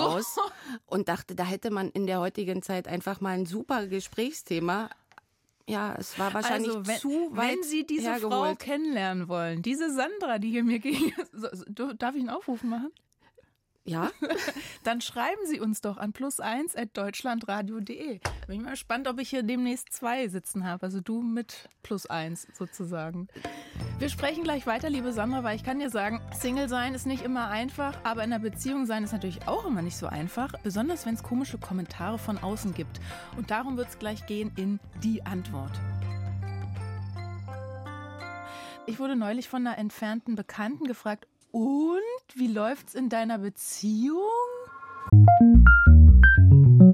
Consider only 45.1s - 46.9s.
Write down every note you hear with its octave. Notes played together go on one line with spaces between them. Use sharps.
G#2
F5
A#3
A#1
F6
D#2
B1
G6
F#2
C#3
B2
F#3